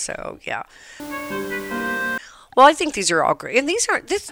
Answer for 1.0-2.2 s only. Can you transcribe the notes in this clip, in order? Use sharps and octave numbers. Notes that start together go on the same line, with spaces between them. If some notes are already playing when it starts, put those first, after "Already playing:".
Already playing: D4
C#5
G3 C5
B4
A#3 C5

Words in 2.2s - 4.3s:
Well, I think these are all great, and these aren't this.